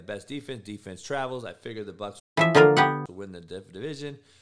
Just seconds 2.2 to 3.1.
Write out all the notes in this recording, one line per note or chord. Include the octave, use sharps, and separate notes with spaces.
E3 F3 E5
D3 F3 A#3 F4 A#4
B3 G4 F#5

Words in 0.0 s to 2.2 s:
best defense. Defense travels. I figured the Bucks